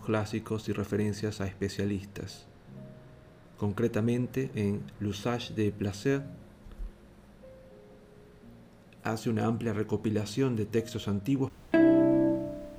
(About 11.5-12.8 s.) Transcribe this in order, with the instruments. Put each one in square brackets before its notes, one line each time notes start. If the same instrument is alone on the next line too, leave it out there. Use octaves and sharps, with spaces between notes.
[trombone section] C3 G3 D4 [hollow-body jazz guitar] E4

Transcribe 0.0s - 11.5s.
clásicos y referencias a especialistas. Concretamente en L'usage des plaisirs hace una amplia recopilación de textos antiguos